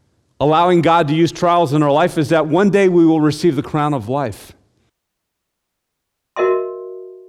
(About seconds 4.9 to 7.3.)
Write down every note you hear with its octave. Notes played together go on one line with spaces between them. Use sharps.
F#4 A#4 D#5 E5 C6